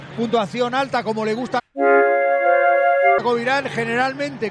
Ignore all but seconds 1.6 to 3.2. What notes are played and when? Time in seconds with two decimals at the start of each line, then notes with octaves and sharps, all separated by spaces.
1.76 C#4 F4 G#4 C#5 F5
2.39 F4 C5
3.01 G4